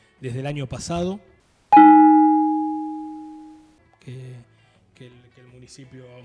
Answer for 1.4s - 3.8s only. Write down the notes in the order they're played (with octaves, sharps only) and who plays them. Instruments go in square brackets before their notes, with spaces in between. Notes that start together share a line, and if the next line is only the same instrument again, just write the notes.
[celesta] D#4 G#5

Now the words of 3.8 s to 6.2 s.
que, que el, que el municipio